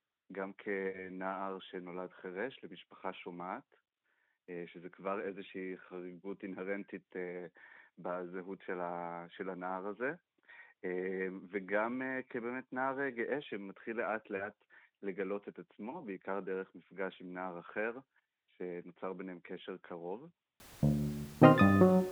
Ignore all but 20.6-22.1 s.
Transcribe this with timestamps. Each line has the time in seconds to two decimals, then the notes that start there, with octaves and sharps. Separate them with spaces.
20.83 D2
21.42 B2 D#3 C4 D#5 C6 F6
21.58 G2 D#6 A6
21.81 F#3